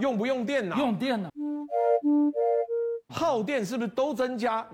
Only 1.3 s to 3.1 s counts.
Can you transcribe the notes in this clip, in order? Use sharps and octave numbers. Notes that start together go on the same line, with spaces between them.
D4
A#4 D5 F5
D4
A#4 D5 F5
A#4